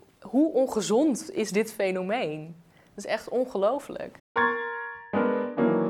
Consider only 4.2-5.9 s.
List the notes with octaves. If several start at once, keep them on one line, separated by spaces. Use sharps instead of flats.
A#4 A#5 C6 C#6 G#6 A6
G#3 B3 D4 A#4
D#3 E3 F#3 A#3 C#4 D4